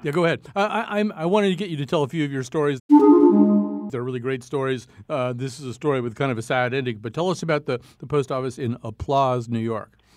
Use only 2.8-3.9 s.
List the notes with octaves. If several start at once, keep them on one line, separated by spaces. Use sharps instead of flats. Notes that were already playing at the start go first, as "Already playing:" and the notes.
D4
G#4
F4
D4
G#3